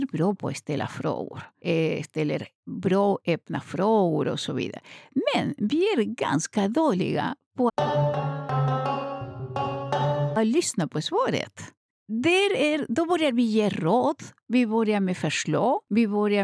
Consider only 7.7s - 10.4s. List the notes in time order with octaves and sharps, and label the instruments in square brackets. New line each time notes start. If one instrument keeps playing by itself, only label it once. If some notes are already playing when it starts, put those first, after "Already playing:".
[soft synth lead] D3 [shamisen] D4
[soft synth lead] C#3
D3
[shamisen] C#4
[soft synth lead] C#3 [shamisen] C4
[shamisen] C4
C#4
[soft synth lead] B2
C3
[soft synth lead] C3 [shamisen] C#4
[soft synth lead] C#3 [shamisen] D4
[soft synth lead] D3
C#3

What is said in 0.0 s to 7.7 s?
bra på att ställa frågor. Eh, ställer bra öppna frågor och så vidare. Men vi är ganska dåliga på